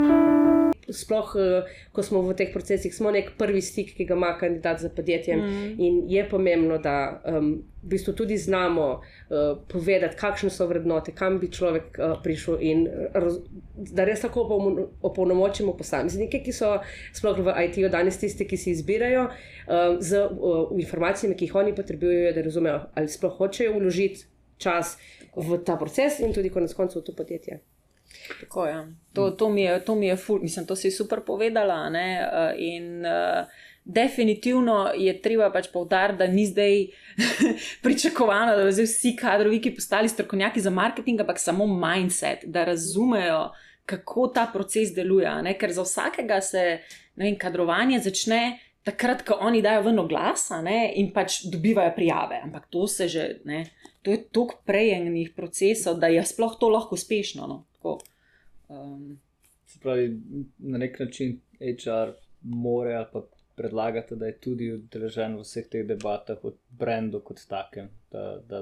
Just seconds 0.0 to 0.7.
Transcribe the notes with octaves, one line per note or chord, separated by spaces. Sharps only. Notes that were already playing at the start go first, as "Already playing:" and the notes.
Already playing: D4
E4
D4
E4